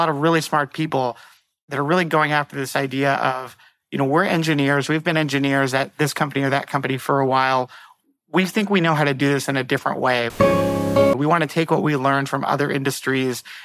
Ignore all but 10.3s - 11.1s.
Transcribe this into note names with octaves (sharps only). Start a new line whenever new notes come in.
G#2 F3 G#3 C#4 C#5
G#3 C#4 C#5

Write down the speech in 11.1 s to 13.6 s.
We want to take what we learned from other industries